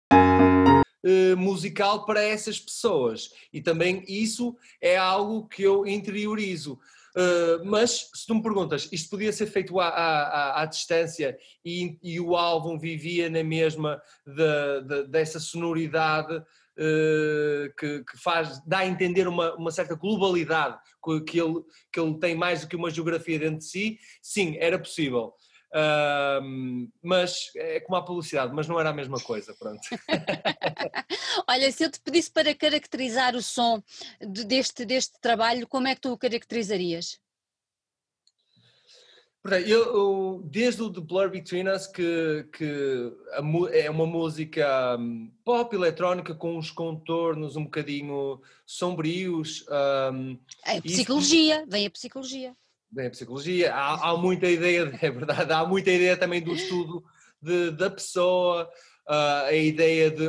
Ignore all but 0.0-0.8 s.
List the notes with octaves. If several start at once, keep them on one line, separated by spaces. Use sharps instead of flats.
F#2 G#5
F#2
C#3 A#5